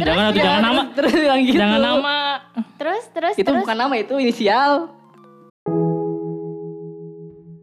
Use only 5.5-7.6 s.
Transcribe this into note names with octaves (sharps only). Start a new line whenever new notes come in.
E3 G#4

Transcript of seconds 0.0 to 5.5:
jangan atuh, jangan nama. Terus bilang gitu. Jangan nama. Terus terus Itu terus bukan nama itu inisial.